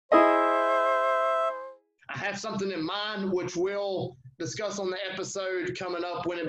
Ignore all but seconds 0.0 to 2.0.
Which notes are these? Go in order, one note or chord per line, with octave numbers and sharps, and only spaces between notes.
E4 G#4 C5 D#5 E5